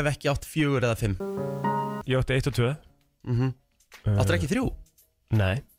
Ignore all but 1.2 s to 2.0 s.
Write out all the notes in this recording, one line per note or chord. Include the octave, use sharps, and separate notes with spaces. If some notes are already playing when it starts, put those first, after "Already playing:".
Already playing: G3
C#3
G#3 A#5